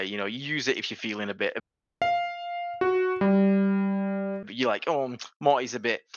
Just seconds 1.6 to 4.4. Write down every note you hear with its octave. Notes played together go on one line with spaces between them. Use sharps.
F5
F#4
G3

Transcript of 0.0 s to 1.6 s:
You know, you use it if you're feeling a bit.